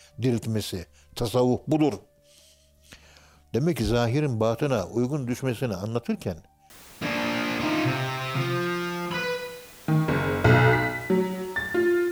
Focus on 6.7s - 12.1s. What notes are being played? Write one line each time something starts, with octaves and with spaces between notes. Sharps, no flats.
A#3 D4
D#4 F4
C3
F3
B4 B5
D#3
F#1
B1
B6
F#3
A6
F4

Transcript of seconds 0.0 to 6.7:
diriltmesi, tasavvuf budur. Demek ki zahirin batına uygun düşmesini anlatırken